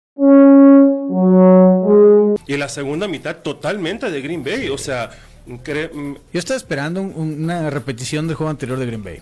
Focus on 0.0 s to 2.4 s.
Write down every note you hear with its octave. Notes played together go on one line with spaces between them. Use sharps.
C#4
F#3
G#3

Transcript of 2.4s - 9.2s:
y la segunda mitad totalmente de Green Bay. O sea, mm, Yo estaba esperando un- una repetición del juego anterior de Green Bay.